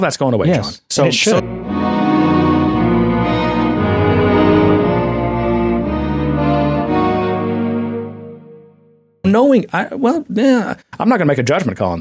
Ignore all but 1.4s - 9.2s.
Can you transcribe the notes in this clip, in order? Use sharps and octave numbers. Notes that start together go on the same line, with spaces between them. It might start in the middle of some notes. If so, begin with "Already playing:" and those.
Already playing: A#1 A#2 F#3
F2 D3 G#3 B3 D#4 F#4
B1 A#2 F3 B3
D#4
G#1 F#2 D#3 G#3 B3
D#4
B1 A#2 F3 D4
D4
D2 D3 G#3 B3 D#4
D4 F4
G#2 D#3 F#3 A#3 D#4 F#4